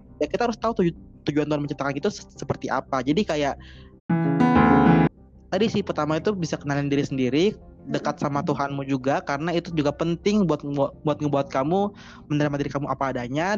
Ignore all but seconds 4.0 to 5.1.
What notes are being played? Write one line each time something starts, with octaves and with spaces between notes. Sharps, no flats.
E3
C#3
B3
D2
C#3
E3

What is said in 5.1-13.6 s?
tadi sih pertama itu bisa kenalin diri sendiri dekat sama Tuhanmu juga karena itu juga penting buat buat ngebuat kamu menerima diri kamu apa adanya